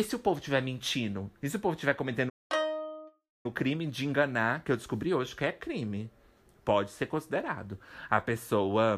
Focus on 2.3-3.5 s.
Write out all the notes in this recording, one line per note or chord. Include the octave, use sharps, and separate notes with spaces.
D#4 D#5